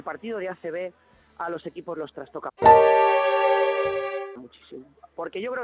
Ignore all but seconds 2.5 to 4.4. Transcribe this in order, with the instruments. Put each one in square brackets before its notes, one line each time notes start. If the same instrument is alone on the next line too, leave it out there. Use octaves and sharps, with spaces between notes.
[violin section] G4 C#5 [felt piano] A#4 D#5 A5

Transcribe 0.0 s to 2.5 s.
partido de ACB, a los equipos los trastoca